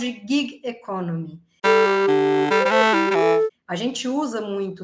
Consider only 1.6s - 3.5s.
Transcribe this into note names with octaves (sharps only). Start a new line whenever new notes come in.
G3 A4
G4
D3
G3 A4
C5
G3
A3 C5
A4
G3 E4
G3 G4
E3
A4